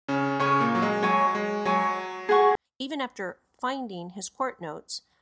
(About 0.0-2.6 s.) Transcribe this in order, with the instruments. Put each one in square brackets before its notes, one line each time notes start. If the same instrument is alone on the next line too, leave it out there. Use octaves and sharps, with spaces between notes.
[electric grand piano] C#3 C#4
[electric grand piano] C#3 C#4 [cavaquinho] C#5 G#5 C#6
[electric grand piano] A#2 A#3
F#3
G#3
[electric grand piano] F#3 [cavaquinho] C#5 G#5 C#6
[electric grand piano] G#3
[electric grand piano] F#3 [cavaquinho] C#5 G#5 C#6
[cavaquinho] G#4 F#5 C#6